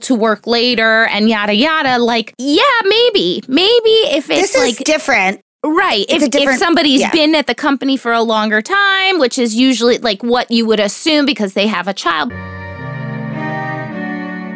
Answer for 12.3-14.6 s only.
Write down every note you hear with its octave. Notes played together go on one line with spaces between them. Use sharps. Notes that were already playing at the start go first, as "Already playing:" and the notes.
Already playing: F#2 D3 F#3 A#4 D5
C3 D#3 A3
D#4 G4
A2 F#3 A3 D4 F#4